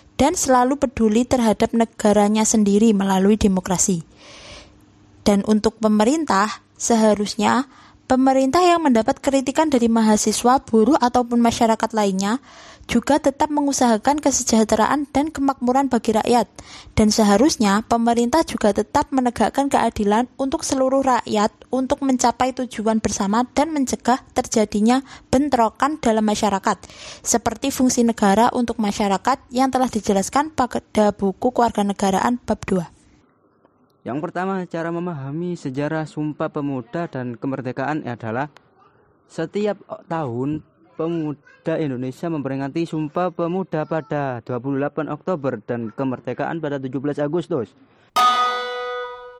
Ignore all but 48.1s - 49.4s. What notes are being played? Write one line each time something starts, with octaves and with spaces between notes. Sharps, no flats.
B4 F#5 D#6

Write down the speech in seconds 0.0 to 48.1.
dan selalu peduli terhadap negaranya sendiri melalui demokrasi. Dan untuk pemerintah, seharusnya pemerintah yang mendapat kritikan dari mahasiswa, buruh, ataupun masyarakat lainnya juga tetap mengusahakan kesejahteraan dan kemakmuran bagi rakyat. Dan seharusnya pemerintah juga tetap menegakkan keadilan untuk seluruh rakyat untuk mencapai tujuan bersama dan mencegah terjadinya bentrokan dalam masyarakat, seperti fungsi negara untuk masyarakat yang telah dijelaskan pada buku Kewarganegaraan bab 2. Yang pertama, cara memahami sejarah Sumpah Pemuda dan kemerdekaan adalah setiap tahun pemuda Indonesia memperingati Sumpah Pemuda pada 28 Oktober dan kemerdekaan pada 17 Agustus.